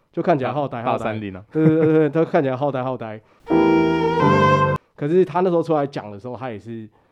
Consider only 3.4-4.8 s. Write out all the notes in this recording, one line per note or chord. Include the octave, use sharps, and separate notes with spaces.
E2 E3 A3 E4 G4 A#4
G2 D3 A3 C5